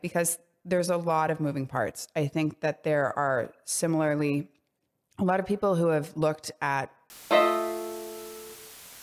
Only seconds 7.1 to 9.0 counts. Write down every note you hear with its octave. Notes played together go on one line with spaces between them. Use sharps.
A3 F4 D#5 E5